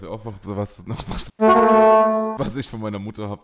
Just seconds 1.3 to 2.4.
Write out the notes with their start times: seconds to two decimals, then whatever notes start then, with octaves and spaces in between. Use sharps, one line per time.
1.41 A3
1.48 F#4
1.54 A#3
1.61 A3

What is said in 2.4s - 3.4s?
was ich von meiner Mutter habe,